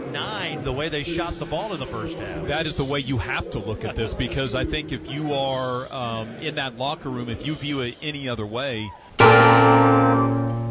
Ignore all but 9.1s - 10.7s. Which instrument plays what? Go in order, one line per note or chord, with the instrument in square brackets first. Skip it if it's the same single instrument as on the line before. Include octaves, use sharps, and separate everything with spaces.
[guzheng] A#2 [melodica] A#3 C4 G4 [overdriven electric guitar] C#4 G5 [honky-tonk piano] A4 A#4